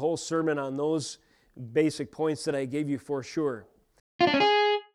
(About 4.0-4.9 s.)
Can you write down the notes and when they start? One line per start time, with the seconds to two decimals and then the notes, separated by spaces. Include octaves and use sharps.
4.21 F4
4.27 D4
4.34 C#4
4.40 G#4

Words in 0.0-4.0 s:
whole sermon on those basic points that I gave you for sure.